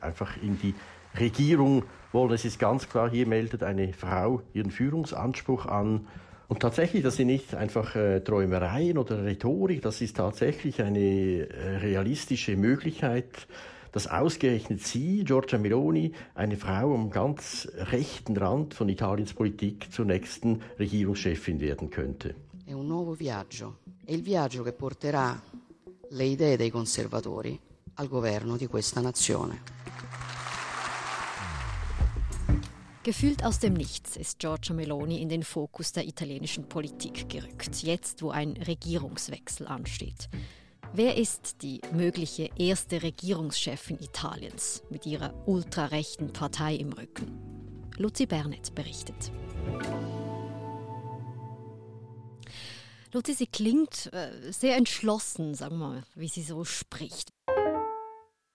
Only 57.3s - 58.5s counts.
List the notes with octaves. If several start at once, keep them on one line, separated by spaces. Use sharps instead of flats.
C5
G#4
D#4
A4